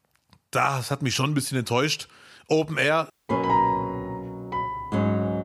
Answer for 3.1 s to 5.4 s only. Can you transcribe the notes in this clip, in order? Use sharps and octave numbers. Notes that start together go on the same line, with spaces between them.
B2 F#3 A#3 C#4 B5
B5
A#5
B5
G#2 F#3 C#4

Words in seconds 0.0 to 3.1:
das hat mich schon ein bisschen enttäuscht. Open Air